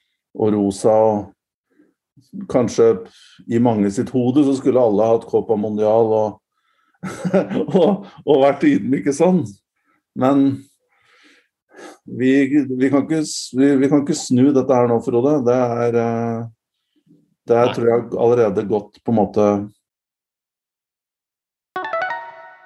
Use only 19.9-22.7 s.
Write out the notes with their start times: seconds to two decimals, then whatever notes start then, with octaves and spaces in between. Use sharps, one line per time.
21.76 F#4
21.84 A5
21.93 E5
22.02 F#5
22.10 A#5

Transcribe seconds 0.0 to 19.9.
og rosa. og Kanskje i mange sitt hode så skulle alle hatt Copa Mondial og, og, og vært ydmyke sånn. Men vi, vi, kan ikke, vi, vi, kan ikke, snu dette her nå, Frode. Det er, eh, det er tror jeg allerede gått på en måte